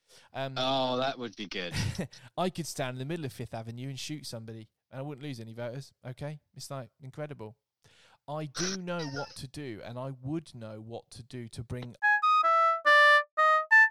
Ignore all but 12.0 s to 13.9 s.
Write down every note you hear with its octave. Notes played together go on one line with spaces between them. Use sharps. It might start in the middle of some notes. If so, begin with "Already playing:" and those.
G#5
D#6
E5
D5
D#5
A5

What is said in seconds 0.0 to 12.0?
Um, Oh, that would be good. I could stand in the middle of Fifth Avenue and shoot somebody, and I wouldn't lose any voters. Okay, it's like incredible. I do know what to do, and I would know what to do to bring